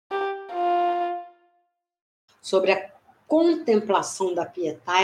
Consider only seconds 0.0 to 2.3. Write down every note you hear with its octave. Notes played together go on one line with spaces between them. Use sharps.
G4
F4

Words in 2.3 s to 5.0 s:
sobre a contemplação da Pietà,